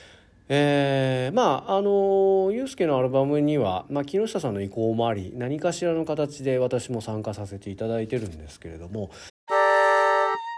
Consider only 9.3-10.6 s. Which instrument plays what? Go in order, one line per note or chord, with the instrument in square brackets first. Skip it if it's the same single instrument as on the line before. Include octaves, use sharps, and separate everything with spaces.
[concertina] G4 A4 [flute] D5 [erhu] A#5